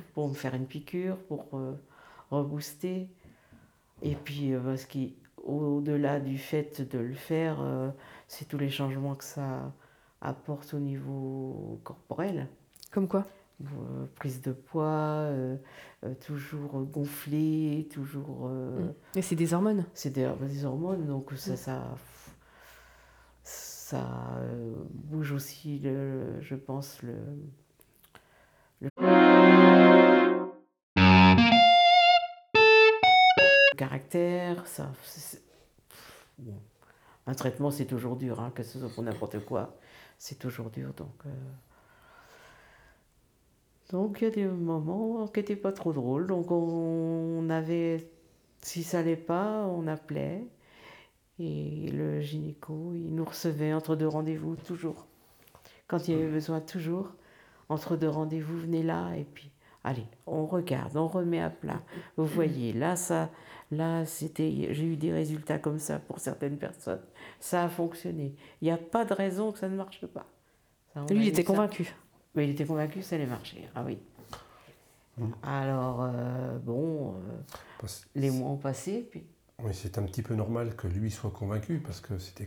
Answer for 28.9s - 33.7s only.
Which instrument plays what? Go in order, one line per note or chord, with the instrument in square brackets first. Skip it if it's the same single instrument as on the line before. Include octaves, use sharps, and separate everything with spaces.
[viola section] F#3 C4 D#4 F4 C5
[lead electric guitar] F#2
A#3
F5
A4
F#5
C#5